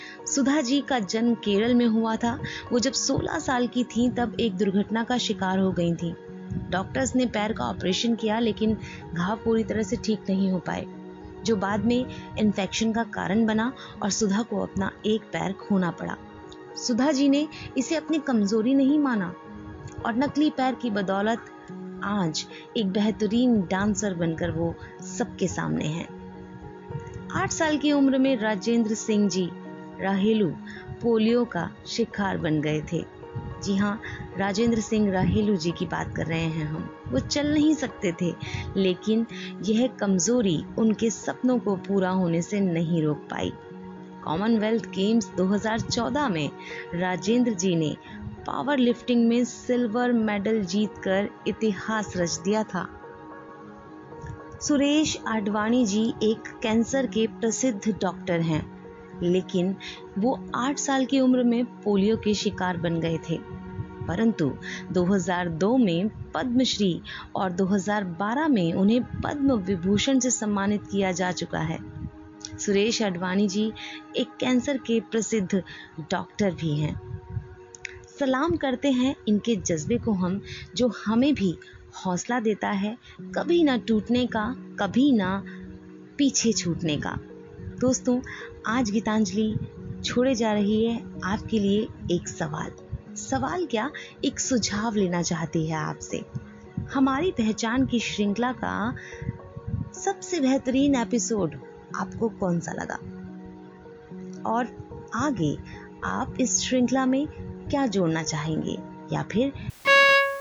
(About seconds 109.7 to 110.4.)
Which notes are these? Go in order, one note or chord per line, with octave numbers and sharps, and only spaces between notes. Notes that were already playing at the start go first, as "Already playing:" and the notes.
C#5